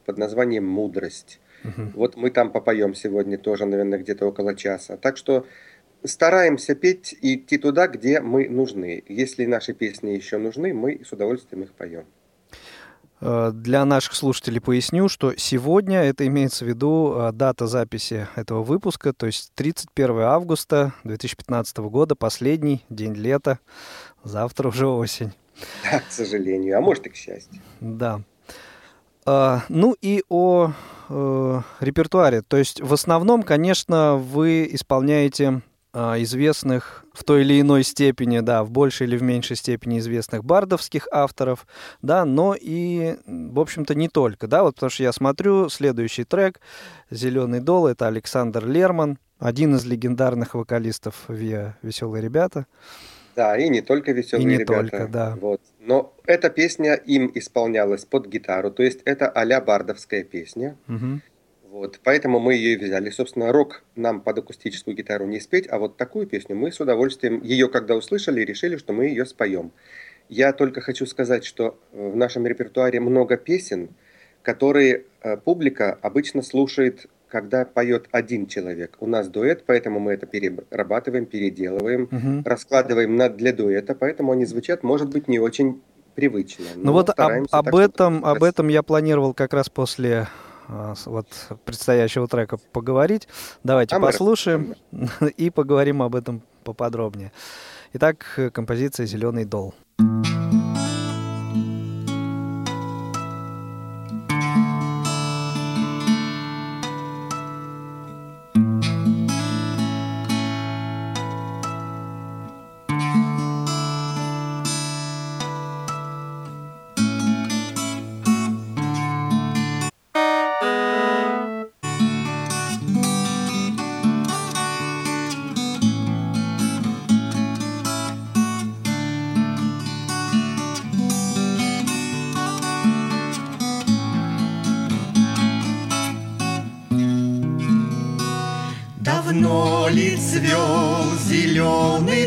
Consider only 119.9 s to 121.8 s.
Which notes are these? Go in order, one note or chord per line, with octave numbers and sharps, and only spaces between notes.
D#4 D5 F#5 A#5
G#3 B3
A3 E5